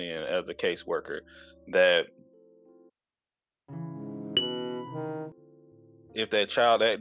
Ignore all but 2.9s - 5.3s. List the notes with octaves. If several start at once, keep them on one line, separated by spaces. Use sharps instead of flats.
C#3 E3
G#2
B2 F#7
B4
C3 D#3